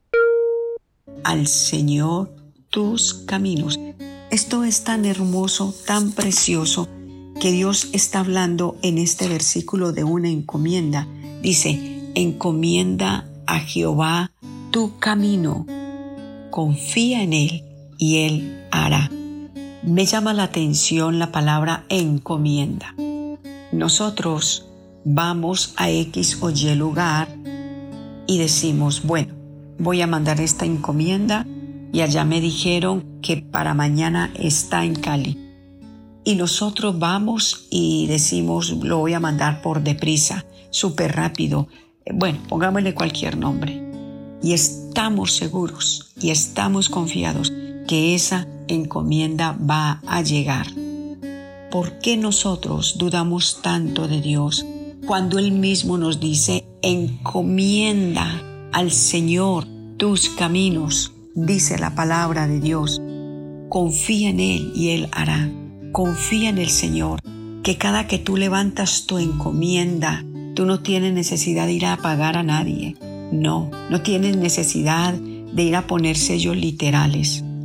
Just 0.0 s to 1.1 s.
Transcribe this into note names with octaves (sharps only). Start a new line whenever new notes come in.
A#4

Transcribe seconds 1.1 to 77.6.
al Señor tus caminos. Esto es tan hermoso, tan precioso, que Dios está hablando en este versículo de una encomienda. Dice, encomienda a Jehová tu camino, confía en Él y Él hará. Me llama la atención la palabra encomienda. Nosotros vamos a X o Y lugar y decimos, bueno, voy a mandar esta encomienda y allá me dijeron que para mañana está en Cali. Y nosotros vamos y decimos, lo voy a mandar por deprisa, súper rápido. Bueno, pongámosle cualquier nombre. Y estamos seguros y estamos confiados que esa encomienda va a llegar. ¿Por qué nosotros dudamos tanto de Dios cuando Él mismo nos dice encomienda al Señor tus caminos, dice la palabra de Dios. Confía en Él y Él hará. Confía en el Señor, que cada que tú levantas tu encomienda, tú no tienes necesidad de ir a pagar a nadie. No, no tienes necesidad de ir a poner sellos literales.